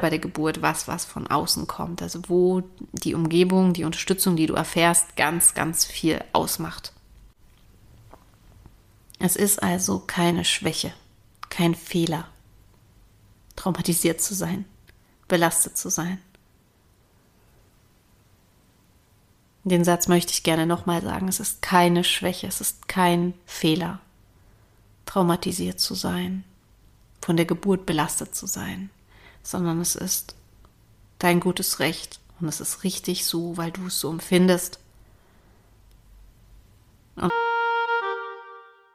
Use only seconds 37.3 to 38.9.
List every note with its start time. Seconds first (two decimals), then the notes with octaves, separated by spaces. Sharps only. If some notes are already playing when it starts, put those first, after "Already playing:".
Already playing: A#4
37.87 A#4
38.02 G4